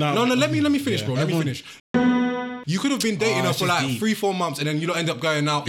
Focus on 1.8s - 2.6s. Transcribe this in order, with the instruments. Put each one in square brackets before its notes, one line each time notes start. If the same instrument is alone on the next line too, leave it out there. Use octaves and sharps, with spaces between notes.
[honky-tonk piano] B3